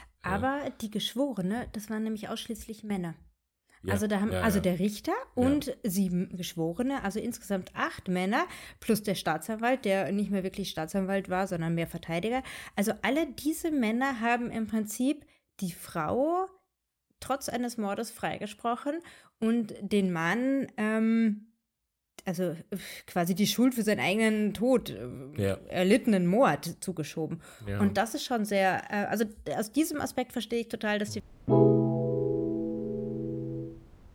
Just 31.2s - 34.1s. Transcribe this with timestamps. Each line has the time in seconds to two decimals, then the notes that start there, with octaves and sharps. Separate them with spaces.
31.48 C3 A3 E4 G4 G#4 B4